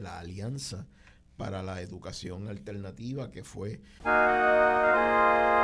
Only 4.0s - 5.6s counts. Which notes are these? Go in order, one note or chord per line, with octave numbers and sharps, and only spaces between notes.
A#3 D#4 F#4 F5 G#5
D#5 F#5
F5
A#3 F4 G#4 C5 D#5